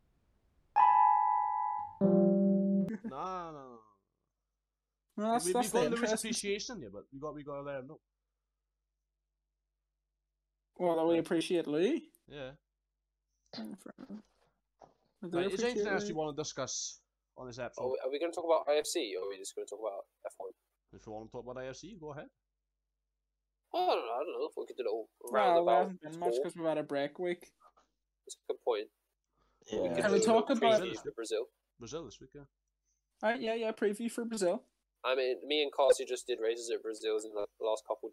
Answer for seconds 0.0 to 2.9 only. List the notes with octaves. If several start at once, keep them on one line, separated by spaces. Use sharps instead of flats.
G#5 A5 B5
F3 G3